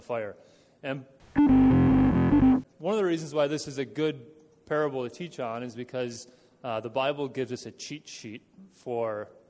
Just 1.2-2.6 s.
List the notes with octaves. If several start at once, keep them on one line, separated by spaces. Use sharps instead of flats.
D4
G1 C4
F2 C3
G1
F2 C3
G1 D4
C4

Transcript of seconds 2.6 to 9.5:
one of the reasons why this is a good parable to teach on is because uh, the Bible gives us a cheat sheet for